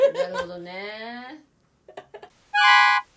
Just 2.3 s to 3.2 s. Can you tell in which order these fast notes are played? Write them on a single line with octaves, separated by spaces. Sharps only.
G#5 F#6 D6 C6 B5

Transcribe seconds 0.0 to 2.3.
なるほどね